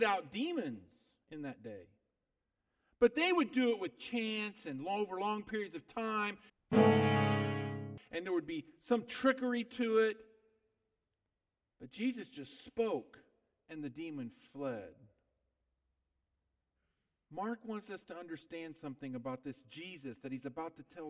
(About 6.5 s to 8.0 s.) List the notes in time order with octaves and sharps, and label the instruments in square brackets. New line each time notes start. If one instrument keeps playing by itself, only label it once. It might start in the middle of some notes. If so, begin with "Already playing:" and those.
[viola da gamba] G#2 C#3 C#4 [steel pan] G#3 A3 B3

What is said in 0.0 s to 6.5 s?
out demons in that day. But they would do it with chance and over long periods of time,